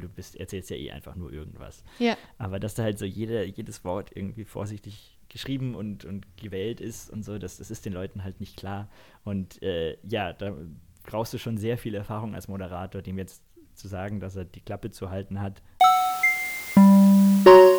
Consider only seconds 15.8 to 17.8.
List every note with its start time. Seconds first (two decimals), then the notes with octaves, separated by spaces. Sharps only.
15.81 F#5 E6
16.23 C7
16.77 G3
17.46 F#4 C#5 A#5 C6